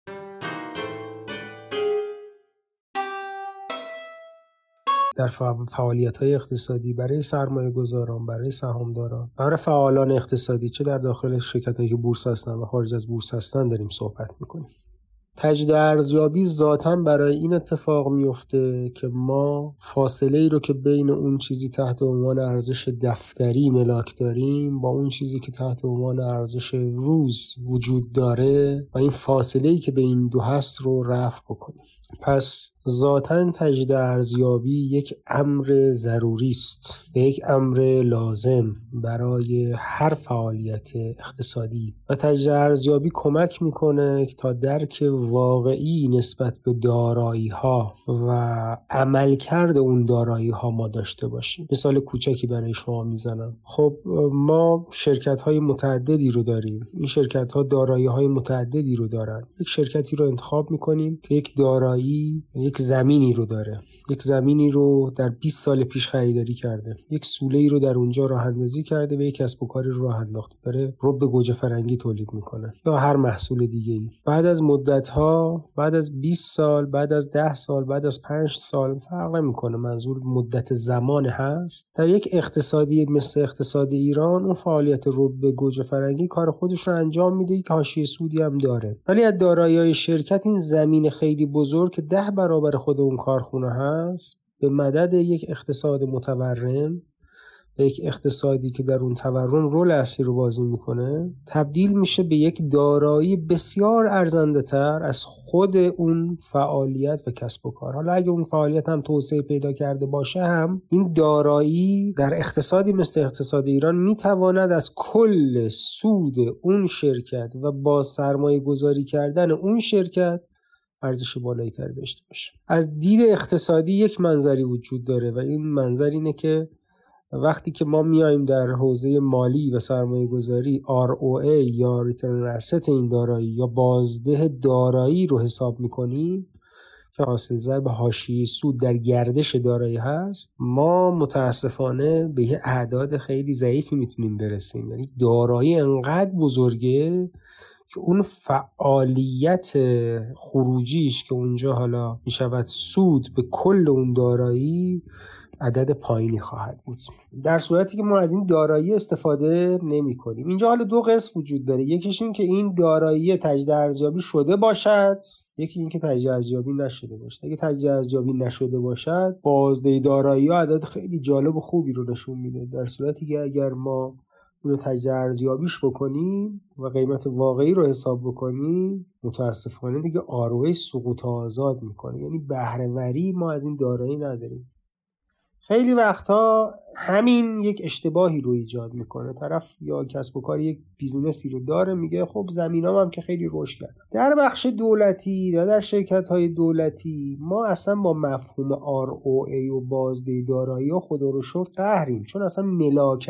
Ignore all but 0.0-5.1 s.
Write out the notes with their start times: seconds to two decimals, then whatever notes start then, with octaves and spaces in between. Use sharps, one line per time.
0.07 G3
0.41 E3 A#3 D#4 F#4 C5
0.75 A2 A3 C5 G5
1.28 B4 D5 F#5 G5
1.71 G4 G#4 F5 G5
2.95 G4
3.70 E5
4.87 C#5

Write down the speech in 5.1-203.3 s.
در فعالیت های اقتصادی برای سرمایه گذاران برای سهامداران. برای فعالان اقتصادی چه در داخل شرکت که بورس هستن و خارج از بورس هستن داریم صحبت می‌کنیم. تجد ارزیابی ذاتا برای این اتفاق میفته که ما فاصله ای رو که بین اون چیزی تحت عنوان ارزش دفتری ملاک داریم با اون چیزی که تحت عنوان ارزش روز وجود داره و این فاصله ای که بین دو هست رو رفع بکنیم. پس ذاتا تجد ارزیابی یک امر ضروری است و یک امر لازم برای هر فعالیت اقتصادی. و تجد ارزیابی کمک می‌کنه تا درک واقعی نسبت به دارایی ها و عملکرد اون دارایی ها ما داشته باشیم. مثال کوچکی برای شما می‌زنم. خب ما شرکت های متعددی رو داریم. این شرکت ها دارایی های متعددی رو دارن. یک شرکتی رو انتخاب می‌کنیم که یک دارایی یک یک زمینی رو داره. یک زمینی رو در 20 سال پیش خریداری کرده. یک سوله ای رو در اونجا راه اندازی کرده و یک کسب و کاری رو راه انداخته. داره رب گوجه فرنگی تولید می‌کنه یا هر محصول دیگه ای بعد از مدت ها بعد از 20 سال بعد از 10 سال بعد از 5 سال فرق نمی‌کنه. منظور مدت زمان هست. در یک اقتصادی مثل اقتصاد ایران اون فعالیت رب گوجه فرنگی کار خودش رو انجام میده. که حاشیه سودی هم داره. ولی از دارایی شرکت این زمین خیلی بزرگ که ده برابر برابر خود اون کارخونه هست به مدد یک اقتصاد متورم یک اقتصادی که در اون تورم رول اصلی رو بازی می‌کنه تبدیل میشه به یک دارایی بسیار ارزنده تر از خود اون فعالیت و کسب و کار. حالا اگه اون فعالیت هم توسعه پیدا کرده باشه هم این دارایی در اقتصادی مثل اقتصاد ایران می‌تواند از کل سود اون شرکت و با سرمایه گذاری کردن اون شرکت ارزش بالایی تر داشته باشه. از دید اقتصادی یک منظری وجود داره و این منظر اینه که وقتی که ما میایم در حوزه مالی و سرمایه گذاری ROA یا ریترن asset این دارایی یا بازده دارایی رو حساب می‌کنیم که حاصل ضرب حاشیه سود در گردش دارایی هست ما متاسفانه به یه اعداد خیلی ضعیفی می‌تونیم برسیم. یعنی دارایی انقدر بزرگه اون فعالیت خروجیش که اونجا حالا می شود سود به کل اون دارایی عدد پایینی خواهد بود. در صورتی که ما از این دارایی استفاده نمی کنیم اینجا حالا دو قسم وجود داره. یکیش این که این دارایی تجدید ارزیابی شده باشد یکی اینکه تجدید ارزیابی نشده باشد. اگه تجدید ارزیابی نشده باشد بازده دارایی عدد خیلی جالب و خوبی رو نشون میده. در صورتی که اگر ما اونو تجزیه ارزیابیش بکنیم و قیمت واقعی رو حساب بکنیم متاسفانه دیگه آروه سقوط آزاد می‌کنه. یعنی بهرهوری ما از این دارایی نداریم. خیلی وقتها همین یک اشتباهی رو ایجاد می‌کنه. طرف یا کسب و کار یک بیزینسی رو داره میگه خب زمینام هم که خیلی رشد کرد در بخش دولتی یا در شرکت های دولتی ما اصلا با مفهوم ROA و بازده دارایی و خدا رو شکر قهریم. چون اصلا ملاک